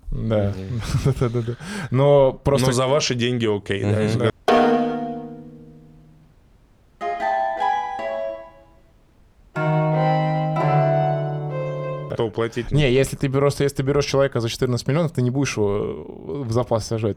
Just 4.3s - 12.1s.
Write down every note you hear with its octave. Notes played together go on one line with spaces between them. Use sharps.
D#3 A#3 B3
F4 G#4 D#5
E4 G5 A5
B4 G5 G#5 B5
E4 C#5
D#3 F#4
C4 B5
D3 F#3 E4 F#5
C5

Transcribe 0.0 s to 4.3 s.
Да. Но просто... Но за ваши деньги окей, да, если Да.